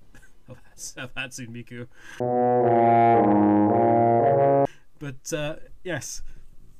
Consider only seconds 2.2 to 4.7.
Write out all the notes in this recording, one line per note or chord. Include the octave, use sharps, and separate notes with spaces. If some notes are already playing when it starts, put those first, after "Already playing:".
Already playing: B2
A#2
G#2
A#2
C#3